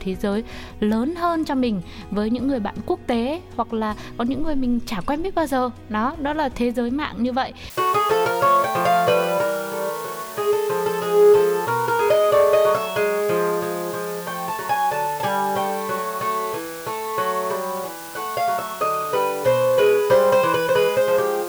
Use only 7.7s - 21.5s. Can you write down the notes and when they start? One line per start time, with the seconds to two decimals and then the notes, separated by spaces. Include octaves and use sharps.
7.78 A3 F#4
7.94 G#4
8.09 F3 A4
8.26 A#4
8.42 A3 C#5
8.64 G5
8.75 F3
8.85 F5
9.07 G3 B4
9.40 E3 A#4
9.72 A3
10.04 F#3
10.37 G#3 G#4
10.53 A4
10.70 F3 A4
10.86 A4
11.02 G#3 G#4
11.34 F3 A4
11.67 B2 A#4
11.88 A#4
11.99 G#3
12.10 D#5
12.32 A3 D5
12.53 D#5
12.65 F#3
12.75 E5
12.96 G#3
13.29 F3
13.62 G#3
13.93 F3
14.27 A3 G5
14.48 A5
14.59 F#3
14.69 G#5
14.91 D3 A5
15.20 A5
15.23 G3 G#5
15.55 A3 G5
15.89 F#3
16.21 A3
16.54 E3
16.87 A3
17.18 F#3
17.50 G3
17.84 E3
18.15 A3 F#5
18.37 F5
18.48 F#3
18.58 E5
18.81 D3 D#5
19.13 G3 B4
19.45 B2 C5
19.78 G#3 B4
20.10 G3 C5
20.32 C5
20.43 E3
20.54 B4
20.69 C5
20.75 G#3 B4
20.97 C5
21.08 F3
21.18 G4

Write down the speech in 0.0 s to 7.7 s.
thế giới lớn hơn cho mình với những người bạn quốc tế hoặc là có những người mình chả quen biết bao giờ. Đó đó là thế giới mạng như vậy.